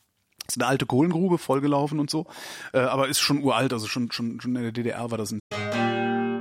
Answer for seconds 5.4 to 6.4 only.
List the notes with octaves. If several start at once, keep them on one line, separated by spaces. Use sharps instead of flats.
G#2 G#3
A#2 G3